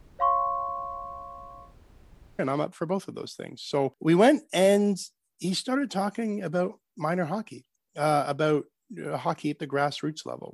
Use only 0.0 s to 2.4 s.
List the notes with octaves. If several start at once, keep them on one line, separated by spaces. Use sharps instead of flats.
C#5 F5 C6 C#6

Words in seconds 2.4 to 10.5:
And I'm up for both of those things. So we went and he started talking about minor hockey, uh, about uh, hockey at the grassroots level.